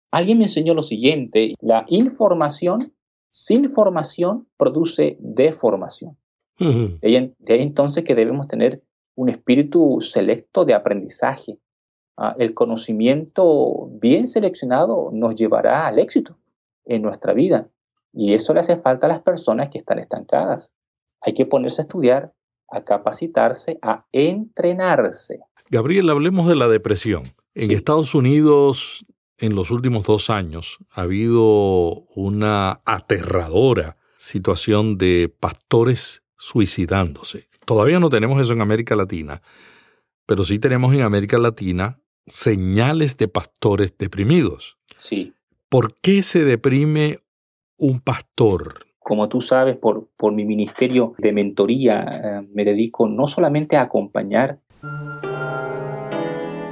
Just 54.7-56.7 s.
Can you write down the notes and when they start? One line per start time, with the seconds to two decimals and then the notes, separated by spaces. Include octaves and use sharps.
54.83 D3 F6
55.24 C3 E3 G#3 G4
56.12 E3 G#3 B3 C#4 D4 E4 B4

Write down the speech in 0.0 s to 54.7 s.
Alguien me enseñó lo siguiente, la información sin formación produce deformación. de ahí entonces que debemos tener un espíritu selecto de aprendizaje. Ah, el conocimiento bien seleccionado nos llevará al éxito en nuestra vida. Y eso le hace falta a las personas que están estancadas. Hay que ponerse a estudiar, a capacitarse, a entrenarse. Gabriel, hablemos de la depresión. En Estados Unidos, en los últimos dos años, ha habido una aterradora situación de pastores suicidándose. Todavía no tenemos eso en América Latina, pero sí tenemos en América Latina señales de pastores deprimidos. Sí. ¿Por qué se deprime un pastor? Como tú sabes, por, por mi ministerio de mentoría eh, me dedico no solamente a acompañar